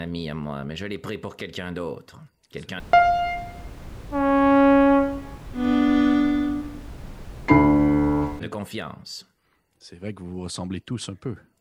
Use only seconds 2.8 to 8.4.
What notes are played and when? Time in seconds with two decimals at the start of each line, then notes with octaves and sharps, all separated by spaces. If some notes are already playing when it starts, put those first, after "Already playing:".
2.93 F5
4.13 C#4
5.56 B3 D4
7.48 D2 D3 B5 C7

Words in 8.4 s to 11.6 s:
de confiance. C'est vrai que vous vous ressemblez tous un peu.